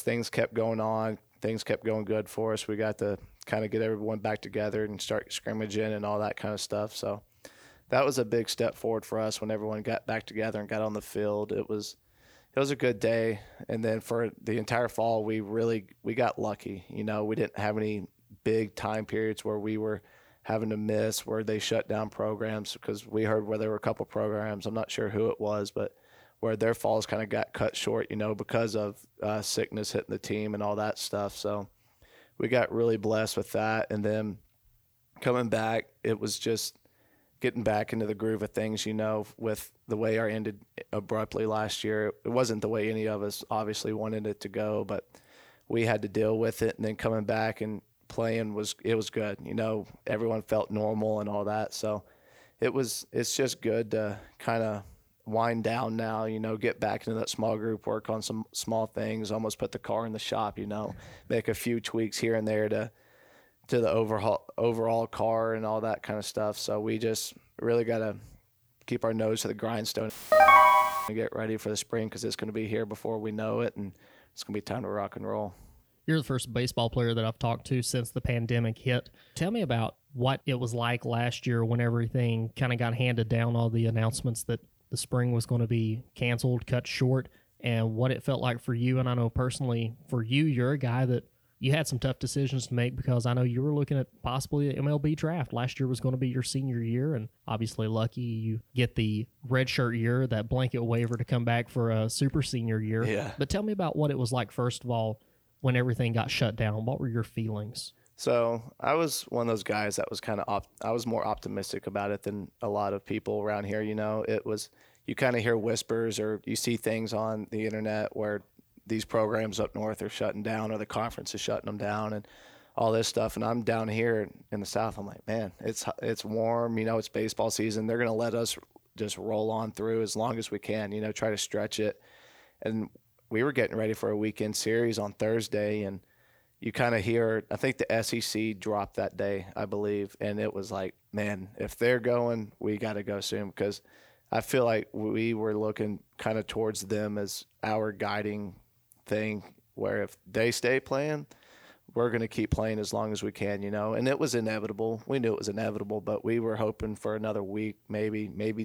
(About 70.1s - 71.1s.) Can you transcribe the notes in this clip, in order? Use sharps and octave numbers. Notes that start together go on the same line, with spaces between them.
D#5
G5
C#6
B5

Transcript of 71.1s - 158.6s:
and get ready for the spring because it's going to be here before we know it, and it's going to be time to rock and roll. You're the first baseball player that I've talked to since the pandemic hit. Tell me about what it was like last year when everything kind of got handed down, all the announcements that the spring was going to be canceled, cut short, and what it felt like for you. And I know personally for you, you're a guy that you had some tough decisions to make because I know you were looking at possibly an MLB draft. Last year was going to be your senior year, and obviously lucky you get the redshirt year, that blanket waiver to come back for a super senior year. Yeah. But tell me about what it was like first of all when everything got shut down. What were your feelings? So I was one of those guys that was kind of op- I was more optimistic about it than a lot of people around here. You know, it was you kind of hear whispers or you see things on the internet where these programs up north are shutting down or the conference is shutting them down and all this stuff. And I'm down here in the south. I'm like, man, it's it's warm. You know, it's baseball season. They're gonna let us just roll on through as long as we can. You know, try to stretch it. And we were getting ready for a weekend series on Thursday and you kind of hear i think the sec dropped that day i believe and it was like man if they're going we got to go soon. Because i feel like we were looking kind of towards them as our guiding thing where if they stay playing we're going to keep playing as long as we can you know? And it was inevitable. We knew it was inevitable but we were hoping for another week maybe maybe